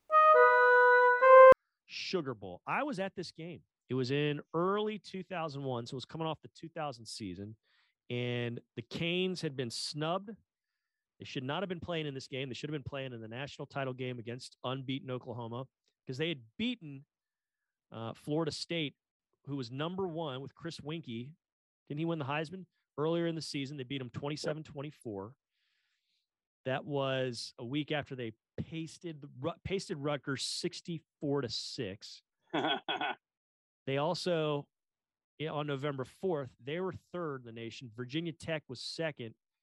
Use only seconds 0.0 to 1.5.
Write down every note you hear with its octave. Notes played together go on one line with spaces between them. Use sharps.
D#5
B4
C5